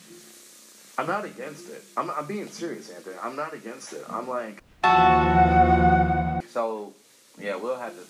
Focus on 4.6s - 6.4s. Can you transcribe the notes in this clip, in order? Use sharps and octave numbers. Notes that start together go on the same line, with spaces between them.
D#2 E3 F3 F#4 E5 F#5 A5